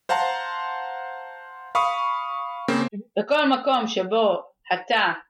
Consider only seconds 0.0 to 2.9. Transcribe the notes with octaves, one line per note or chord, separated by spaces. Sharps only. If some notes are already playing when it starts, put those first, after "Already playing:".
C5 F5 F#5 A5 A#5 C6
F5 B5 C#6 D#6
C#3 A#3 C4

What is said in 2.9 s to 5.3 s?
בכל מקום שבו התא